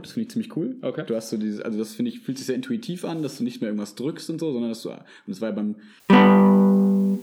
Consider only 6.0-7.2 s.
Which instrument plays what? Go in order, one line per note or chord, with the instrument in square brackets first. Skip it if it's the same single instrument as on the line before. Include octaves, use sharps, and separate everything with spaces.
[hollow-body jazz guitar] G3 B3